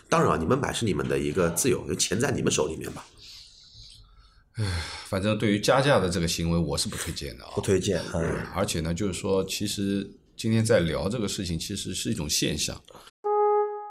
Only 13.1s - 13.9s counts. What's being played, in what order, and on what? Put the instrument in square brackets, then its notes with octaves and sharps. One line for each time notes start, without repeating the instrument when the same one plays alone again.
[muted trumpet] G#4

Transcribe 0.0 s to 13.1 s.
当然，你们买是你们的一个自由，钱在你们手里面吧。唉，反正对于加价的这个行为，我是不推荐的啊，不推荐。嗯，而且呢，就是说，其实今天在聊这个事情，其实是一种现象